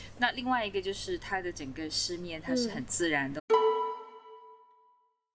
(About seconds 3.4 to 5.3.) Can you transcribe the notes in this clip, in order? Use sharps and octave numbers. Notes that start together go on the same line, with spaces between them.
A4 B5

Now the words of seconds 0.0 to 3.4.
那另外一个就是它的整个湿面，它是很自然的。